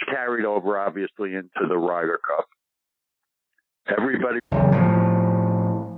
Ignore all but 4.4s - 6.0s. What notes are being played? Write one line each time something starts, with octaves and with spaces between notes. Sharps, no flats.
F#1 E2
A2 F3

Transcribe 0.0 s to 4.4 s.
carried over obviously into the Ryder Cup. Everybody